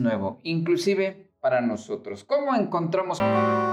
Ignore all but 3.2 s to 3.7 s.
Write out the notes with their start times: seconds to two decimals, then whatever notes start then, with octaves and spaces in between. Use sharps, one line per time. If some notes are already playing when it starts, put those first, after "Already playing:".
Already playing: A2 G3 C4
3.34 F#4